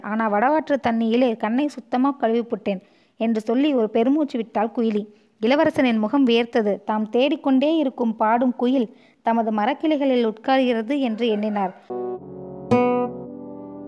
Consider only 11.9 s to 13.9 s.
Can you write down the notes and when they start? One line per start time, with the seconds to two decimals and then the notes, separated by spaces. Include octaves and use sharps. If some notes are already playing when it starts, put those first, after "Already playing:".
Already playing: B2 G3 B3 F#4
12.17 D2 C#3 F#3
12.71 B3
13.25 E2 B2 G3 D4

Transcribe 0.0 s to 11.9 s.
ஆனால் வடவாற்று தண்ணியிலே கண்ணை சுத்தமாக கழுவி புட்டேன் என்று சொல்லி ஒரு பெருமூச்சு விட்டாள் குயிலி. இளவரசனின் முகம் வியர்த்தது. தாம் தேடிக்கொண்டே இருக்கும் பாடும் குயில் தமது மரக்கிளைகளில் உட்கார்கிறது என்று எண்ணினார்.